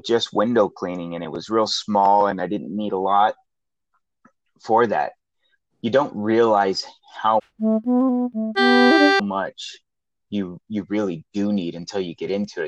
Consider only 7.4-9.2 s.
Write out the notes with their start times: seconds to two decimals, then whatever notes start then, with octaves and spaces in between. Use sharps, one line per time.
7.60 A3
7.85 B3
8.01 C4
8.09 B3
8.34 A3
8.57 B3 G4
8.91 E4
8.99 D4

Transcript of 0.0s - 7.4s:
just window cleaning and it was real small and I didn't need a lot for that, you don't realize how